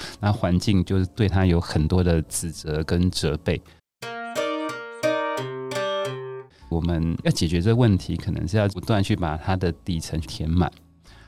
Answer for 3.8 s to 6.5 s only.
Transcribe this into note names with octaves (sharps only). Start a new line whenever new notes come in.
A#3
D#4 A#4 D5
A#3
D#4 A#4 D5
C3
G3 D4
C3